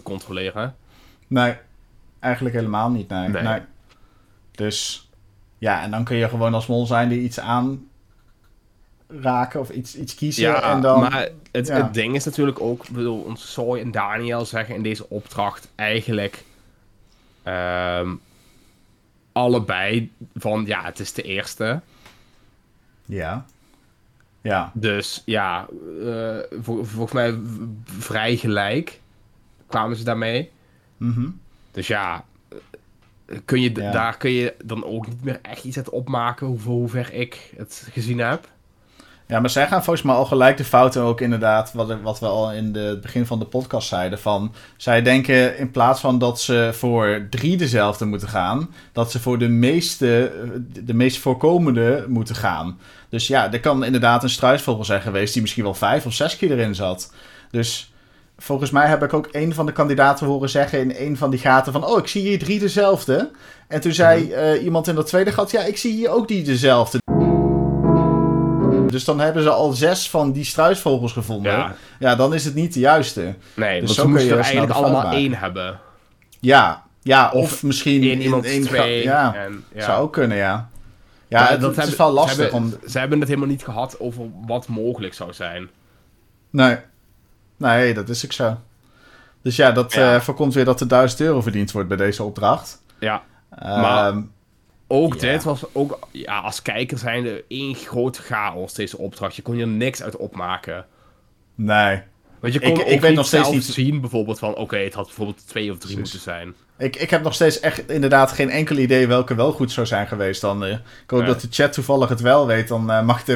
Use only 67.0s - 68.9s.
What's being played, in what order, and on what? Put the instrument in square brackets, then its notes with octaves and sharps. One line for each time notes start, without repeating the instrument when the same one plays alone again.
[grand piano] C#2 C#3 E3
C#3 E3 A#3 E4
C3 G3 A#3 C#4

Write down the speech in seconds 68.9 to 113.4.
Dus dan hebben ze al zes van die struisvogels gevonden. Ja, ja dan is het niet de juiste. Nee, dus zo moesten er eigenlijk allemaal één hebben. Ja, ja of, misschien in iemand één twee. Ja, en, ja, zou ook kunnen, ja. Ja, dat, is wel lastig. Ze hebben, om... ze hebben het helemaal niet gehad over wat mogelijk zou zijn. Nee. Nee, dat is ook zo. Dus ja, dat ja. Uh, voorkomt weer dat er 1000 euro verdiend wordt bij deze opdracht. Ja. Uh, maar ook dit was ook, ja, als kijker zijnde één grote chaos, deze opdracht. Je kon er niks uit opmaken. Nee. Want je kon ik, ook ik weet nog steeds niet zien, bijvoorbeeld van, oké, het had bijvoorbeeld twee of drie moeten zijn. Ik, ik heb nog steeds echt inderdaad geen enkel idee welke wel goed zou zijn geweest dan. Uh, ik hoop dat de chat toevallig het wel weet, dan uh, mag ik het